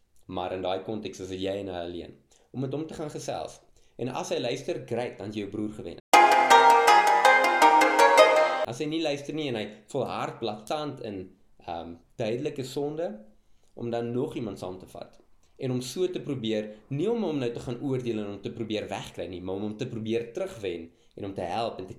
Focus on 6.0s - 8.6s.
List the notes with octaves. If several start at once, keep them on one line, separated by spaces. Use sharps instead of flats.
C3 F4 G#4
C3
C3 G4 A#4
A#3
G3 F4 G#4
G3
C4 G#4 C5
F4
D#4 G4 A#4
C#3 G#4 C5
C#3 A#4 C#5
F3 C5 D#5
C4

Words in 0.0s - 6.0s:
Maar in daai konteks is dit jy en hy alleen. Om met hom te gaan gesels. En as hy luister, great, dan jy jou broer gewen.